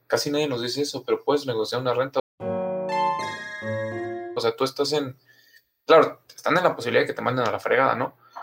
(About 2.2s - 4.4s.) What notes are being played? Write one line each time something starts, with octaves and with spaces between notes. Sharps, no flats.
D#3 F#3 A#3
A5 C6
D#5 G#6 A#6 C7
A2
F4